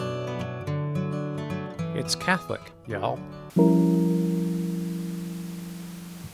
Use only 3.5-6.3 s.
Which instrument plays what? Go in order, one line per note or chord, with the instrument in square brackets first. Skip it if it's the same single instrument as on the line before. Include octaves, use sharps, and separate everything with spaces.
[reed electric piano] F3 G3 C#4 E4 A#4